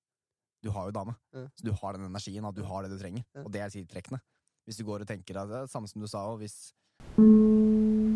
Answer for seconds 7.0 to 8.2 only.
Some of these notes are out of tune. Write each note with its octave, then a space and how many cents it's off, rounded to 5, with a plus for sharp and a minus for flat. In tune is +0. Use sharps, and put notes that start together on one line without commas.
A3 -30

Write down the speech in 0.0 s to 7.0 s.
Du har jo dame. Mm. Så du har den energien, at du har det du trenger. Og det er tiltrekkende. Hvis du går og tenker at det er Samme som du sa, og hvis,